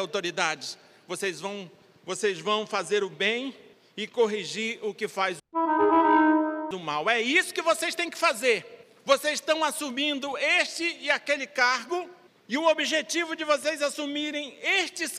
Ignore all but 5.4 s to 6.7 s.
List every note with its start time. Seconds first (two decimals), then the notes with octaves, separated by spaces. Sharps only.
5.55 E4
5.67 D#4
5.79 G#4
5.91 E4
6.03 D#4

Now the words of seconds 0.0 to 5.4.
autoridades? Vocês vão, vocês vão fazer o bem e corrigir o que faz